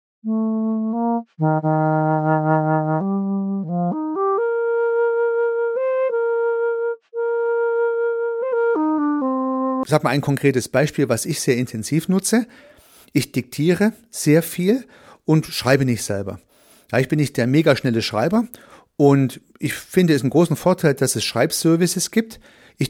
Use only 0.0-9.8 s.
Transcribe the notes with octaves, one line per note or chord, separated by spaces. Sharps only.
A3
A#3
D#3
D#3
G3
D#3
F3
D#4
G4
A#4
C5
A#4
A#4
C5
A#4
D#4
D4
C4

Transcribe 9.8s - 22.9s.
sage mal ein konkretes Beispiel, was ich sehr intensiv nutze. Ich diktiere sehr viel und schreibe nicht selber. Ja, ich bin nicht der mega schnelle Schreiber und ich finde es einen großen Vorteil, dass es Schreibservices gibt. Ich